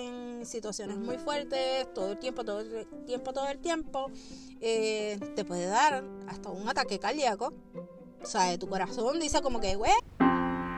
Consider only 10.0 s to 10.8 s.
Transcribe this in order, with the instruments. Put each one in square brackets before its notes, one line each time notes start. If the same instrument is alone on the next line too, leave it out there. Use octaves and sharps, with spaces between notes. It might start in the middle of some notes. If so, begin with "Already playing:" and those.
[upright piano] F2 C4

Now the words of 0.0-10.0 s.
en situaciones muy fuertes todo el tiempo, todo el tiempo, todo el tiempo, eh, te puede dar hasta un ataque cardíaco. O sea, tu corazón dice como que, wey,